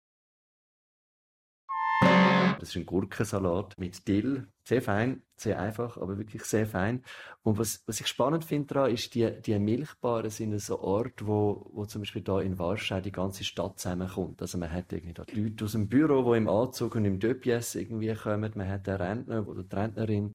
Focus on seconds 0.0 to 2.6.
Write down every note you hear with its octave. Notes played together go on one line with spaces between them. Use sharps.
A5 A#5 C6
C#2 F#3 G#3 C4 D5